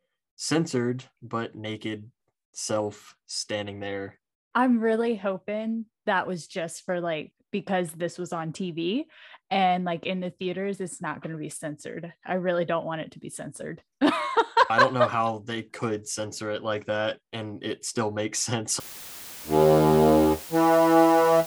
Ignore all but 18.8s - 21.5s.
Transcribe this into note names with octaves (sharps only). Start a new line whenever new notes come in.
D#2
E3